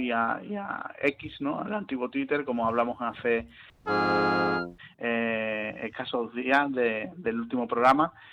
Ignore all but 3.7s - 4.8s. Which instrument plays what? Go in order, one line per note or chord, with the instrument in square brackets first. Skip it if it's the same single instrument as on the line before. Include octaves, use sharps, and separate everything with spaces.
[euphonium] F2 [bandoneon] G#2 [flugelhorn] G#4 [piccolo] F6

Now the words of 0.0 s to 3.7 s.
y, a, y a X, ¿no? al antiguo Twitter, como hablamos hace